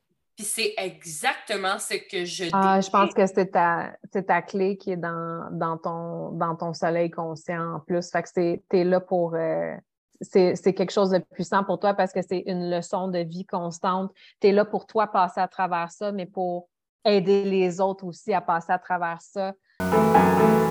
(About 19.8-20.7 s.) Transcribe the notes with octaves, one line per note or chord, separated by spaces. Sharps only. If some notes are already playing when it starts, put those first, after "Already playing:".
Already playing: F#2
E3 A3
F#2 G#5
E3 A3